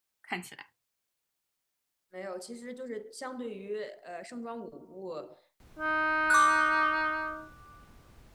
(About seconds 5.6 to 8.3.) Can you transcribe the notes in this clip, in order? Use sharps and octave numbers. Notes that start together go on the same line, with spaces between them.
D#4
D6 F#6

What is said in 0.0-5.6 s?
看起来。没有，其实就是相对于呃盛装舞步